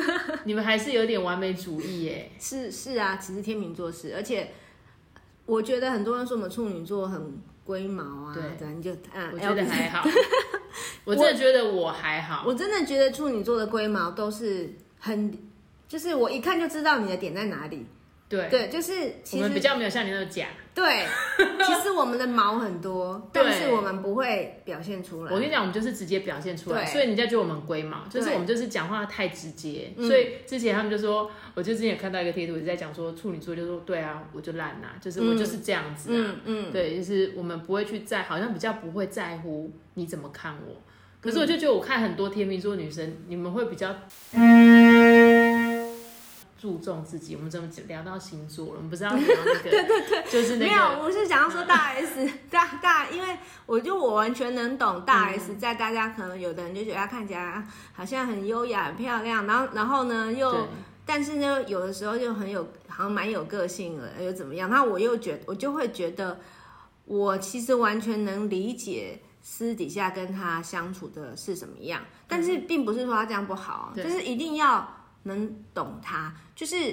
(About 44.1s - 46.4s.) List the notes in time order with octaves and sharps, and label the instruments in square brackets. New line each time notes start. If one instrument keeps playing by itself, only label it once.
[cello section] A#3 A#4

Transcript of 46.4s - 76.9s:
注重自己，我们怎么聊到星座了？我们不是要聊那个？对对对，就是那个。没有，我是想要说大 S 大大，因为我就我完全能懂大 S，在大家可能有的人就觉得她看起来 好像很优雅、很漂亮，然后然后呢又，但是呢有的时候就很有好像蛮有个性的，又怎么样？那我又觉我就会觉得，我其实完全能理解私底下跟他相处的是什么样，但是并不是说他这样不好，就是一定要。能懂他，就是